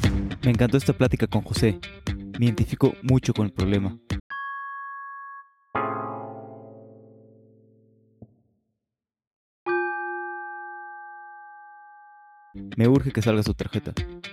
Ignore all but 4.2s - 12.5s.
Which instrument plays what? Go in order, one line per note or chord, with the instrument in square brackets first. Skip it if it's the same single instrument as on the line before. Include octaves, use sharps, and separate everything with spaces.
[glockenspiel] C#6 G#6
[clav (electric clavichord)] A2 C3 C#4 F4 G#4
[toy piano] F4 [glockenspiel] G#5 D6 G6